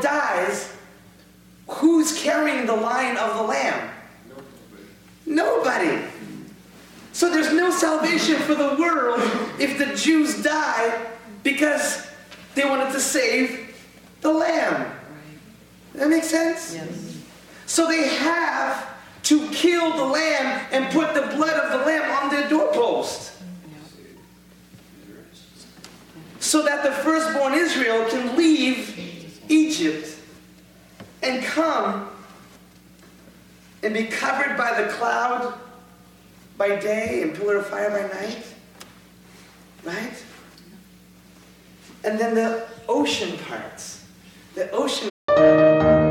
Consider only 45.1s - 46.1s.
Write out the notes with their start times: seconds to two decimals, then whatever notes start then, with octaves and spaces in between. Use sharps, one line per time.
45.28 D5
45.36 D#3 D#5
45.58 D#5
45.80 D#2 D#5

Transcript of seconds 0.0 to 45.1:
dies, who's carrying the line of the lamb? Nobody. So there's no salvation for the world if the Jews die because they wanted to save the lamb. That makes sense? Yes. So they have to kill the lamb and put the blood of the lamb on their doorpost. So that the firstborn Israel can leave Egypt and come and be covered by the cloud by day and pillar of fire by night. Right? And then the ocean parts. The ocean